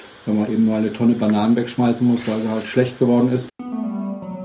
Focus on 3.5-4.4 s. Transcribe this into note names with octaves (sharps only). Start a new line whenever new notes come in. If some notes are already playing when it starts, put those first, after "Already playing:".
B3
A3
G3
F#3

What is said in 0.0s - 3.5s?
wenn man eben nur eine Tonne Bananen wegschmeißen muss, weil sie halt schlecht geworden ist,